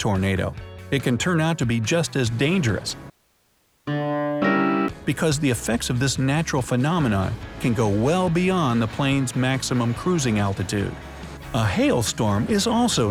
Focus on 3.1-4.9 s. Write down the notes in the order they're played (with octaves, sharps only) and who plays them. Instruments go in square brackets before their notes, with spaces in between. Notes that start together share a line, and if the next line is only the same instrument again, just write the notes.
[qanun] D3
[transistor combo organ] G3 E4 [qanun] C#4 A#4